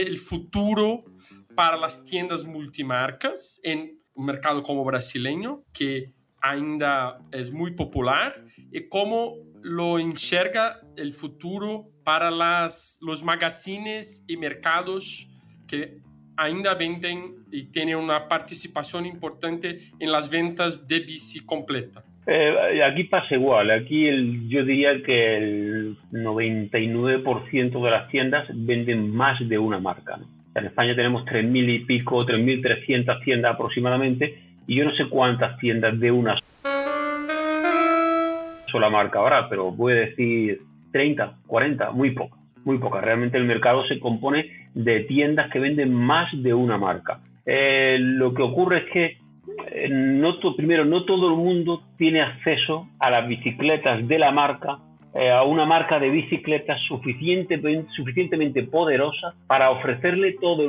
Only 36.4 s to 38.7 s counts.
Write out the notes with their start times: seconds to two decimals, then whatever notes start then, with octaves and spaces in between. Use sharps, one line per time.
36.65 C#4
36.86 D4
37.29 D#4
37.64 F4
37.71 E4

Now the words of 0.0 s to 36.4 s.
el futuro para las tiendas multimarcas en un mercado como brasileño que ainda es muy popular y cómo lo enxerga el futuro para las, los magazines y mercados que ainda venden y tienen una participación importante en las ventas de bici completa. Eh, aquí pasa igual, aquí el, yo diría que el 99% de las tiendas venden más de una marca. En España tenemos 3.000 y pico, 3.300 tiendas aproximadamente, y yo no sé cuántas tiendas de una